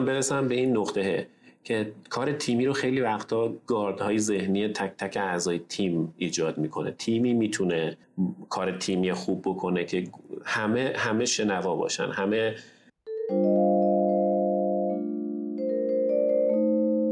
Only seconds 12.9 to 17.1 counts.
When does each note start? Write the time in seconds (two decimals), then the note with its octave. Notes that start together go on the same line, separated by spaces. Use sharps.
13.07 A4
13.17 A#4
13.29 G3 D4 F4 C5
13.44 D#5
13.56 F5
13.82 D#5
14.09 C5
14.90 A3 D4 F4
15.58 C5
15.69 A#4
15.89 C5
16.09 D5
16.29 C5
16.49 A3 D#4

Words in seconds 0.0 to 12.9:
برسم به این نقطه که کار تیمی رو خیلی وقتا گاردهای ذهنی تک تک اعضای تیم ایجاد می‌کنه. تیمی می‌تونه کار تیمی خوب بکنه که همه همه شنوا باشن همه